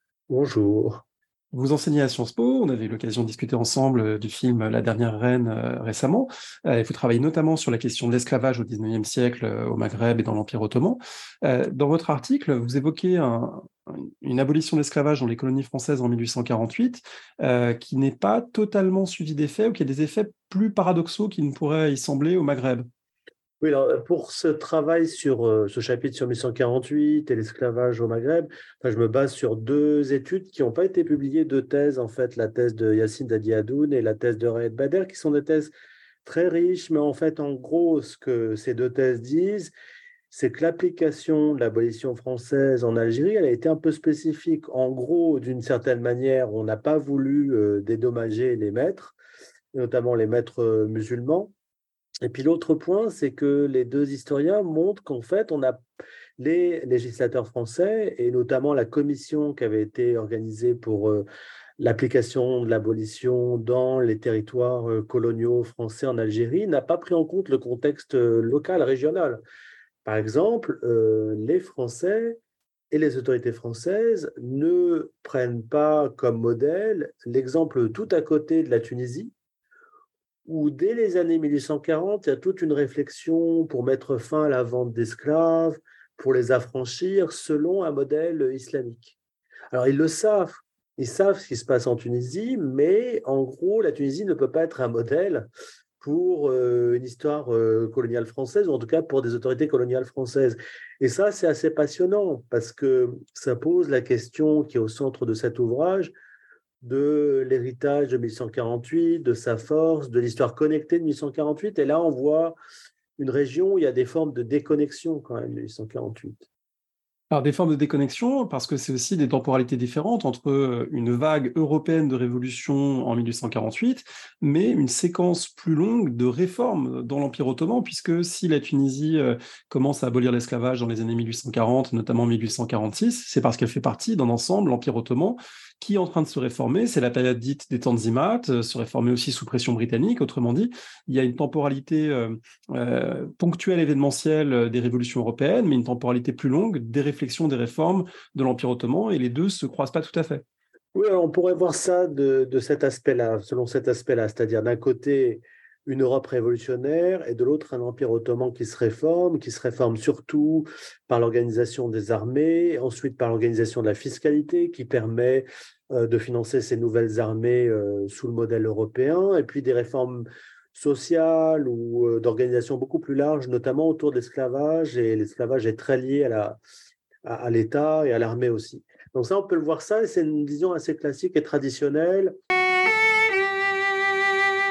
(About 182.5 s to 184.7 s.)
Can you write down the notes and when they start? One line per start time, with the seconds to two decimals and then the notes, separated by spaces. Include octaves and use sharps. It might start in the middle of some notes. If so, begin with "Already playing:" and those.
Already playing: F#4
182.86 A4
183.33 G4